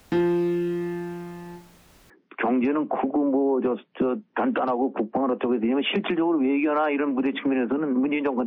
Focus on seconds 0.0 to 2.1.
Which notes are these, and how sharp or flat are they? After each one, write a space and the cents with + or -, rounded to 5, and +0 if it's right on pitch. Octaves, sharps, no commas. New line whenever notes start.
F3 -10